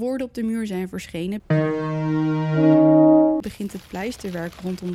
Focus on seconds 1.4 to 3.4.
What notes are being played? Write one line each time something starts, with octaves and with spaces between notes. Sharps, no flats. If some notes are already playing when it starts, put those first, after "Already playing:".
D#3
C#4 D#4